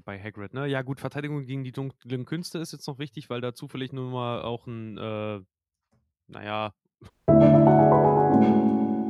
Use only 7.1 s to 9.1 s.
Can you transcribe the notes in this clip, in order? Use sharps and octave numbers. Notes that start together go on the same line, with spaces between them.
E2 D3 A3 E4 E5
D4 D5
E4 E5
F#4 F#5
G#4 G#5
B4 B5
G#4 G#5
F#4 F#5
A2 G#3 C#4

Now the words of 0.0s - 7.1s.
bei Hagrid. Ne? Ja, gut, Verteidigung gegen die dunklen Künste ist jetzt noch wichtig, weil da zufällig nur mal auch ein, äh, naja,